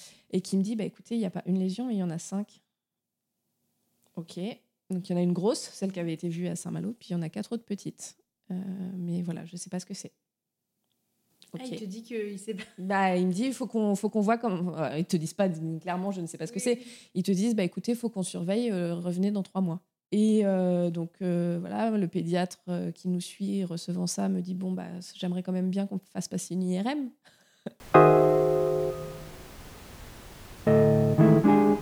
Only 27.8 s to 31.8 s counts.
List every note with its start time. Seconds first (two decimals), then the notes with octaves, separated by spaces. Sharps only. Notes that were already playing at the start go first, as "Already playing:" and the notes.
27.94 D#3 F#4 G#4 C5 E5 D#6
30.67 D2 A2 A4 D#5
31.18 D#3 E3 G#3 A3 E4
31.44 G#3 D4 D#4 G4 G#4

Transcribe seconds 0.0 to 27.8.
et qui me dit bah écoutez, il n'y a pas une lésion, il y en a cinq. Ok, donc il y en a une grosse, celle qui avait été vue à Saint-Malo, puis il y en a quatre autres petites. mais voilà, je ne sais pas ce que c'est. Ah, il te dit qu'il sait pas. Bah, il me dit il faut qu'on faut qu'on voit comme. Euh, ils te disent pas clairement, je ne sais pas ce que c'est. Ils te disent bah écoutez, il faut qu'on surveille, euh, revenez dans trois mois. Et euh, donc voilà, le pédiatre qui nous suit recevant ça me dit bon bah j'aimerais quand même bien qu'on fasse passer une IRM.